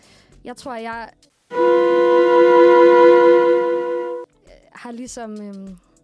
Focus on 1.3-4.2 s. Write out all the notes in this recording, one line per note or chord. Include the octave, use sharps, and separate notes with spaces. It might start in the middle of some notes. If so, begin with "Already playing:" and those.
F4 B4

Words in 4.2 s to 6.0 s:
øh, har ligesom, Øh,